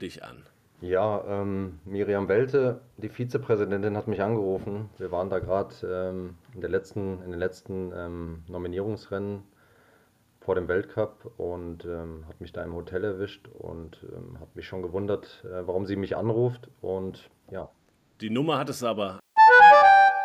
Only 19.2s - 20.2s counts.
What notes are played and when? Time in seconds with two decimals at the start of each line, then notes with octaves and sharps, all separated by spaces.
19.38 A5
19.49 B4
19.61 G#5
19.72 D5
19.83 G5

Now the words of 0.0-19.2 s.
dich an? Ja, ähm, Miriam Welte, die Vizepräsidentin, hat mich angerufen. Wir waren da gerade ähm, in, in den letzten ähm, Nominierungsrennen vor dem Weltcup und ähm, hat mich da im Hotel erwischt und ähm, hat mich schon gewundert, äh, warum sie mich anruft. Und ja, die Nummer hattest du aber